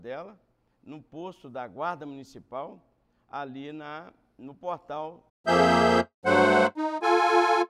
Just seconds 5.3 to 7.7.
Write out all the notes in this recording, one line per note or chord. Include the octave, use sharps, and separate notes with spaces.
F2 F3 A#3 G#4 E5 G6
G2 F#3 A3 C5 F#5
D#4
F4 A4 G#5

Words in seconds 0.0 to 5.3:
dela no posto da Guarda Municipal, ali na, no portal